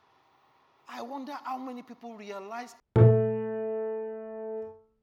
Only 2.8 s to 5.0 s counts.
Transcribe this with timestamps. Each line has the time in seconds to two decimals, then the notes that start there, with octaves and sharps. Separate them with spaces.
2.96 A#2 A3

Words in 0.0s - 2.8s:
I wonder how many people realize